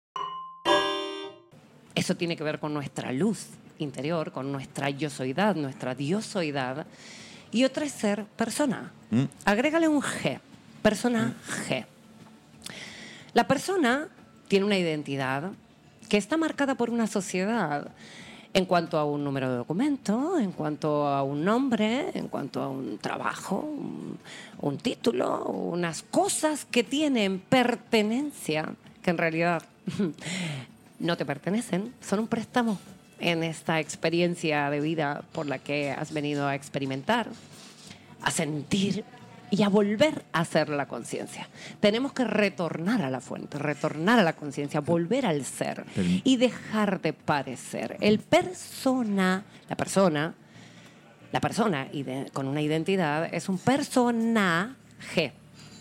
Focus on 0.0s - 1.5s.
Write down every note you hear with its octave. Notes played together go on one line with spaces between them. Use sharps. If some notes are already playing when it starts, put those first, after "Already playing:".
C6
D#4 F4 G4 D5 C6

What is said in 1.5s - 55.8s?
eso tiene que ver con nuestra luz interior, con nuestra yo soidad, nuestra diosoidad, y otra es ser persona. Mm. Agrégale un G, persona G. La persona tiene una identidad que está marcada por una sociedad en cuanto a un número de documento, en cuanto a un nombre, en cuanto a un trabajo, un, título, unas cosas que tienen pertenencia, que en realidad no te pertenecen, son un préstamo en esta experiencia de vida por la que has venido a experimentar, a sentir y a volver a hacer la conciencia. Tenemos que retornar a la fuente, retornar a la conciencia, volver al ser y dejar de parecer. El persona, la persona, la persona con una identidad es un personaje.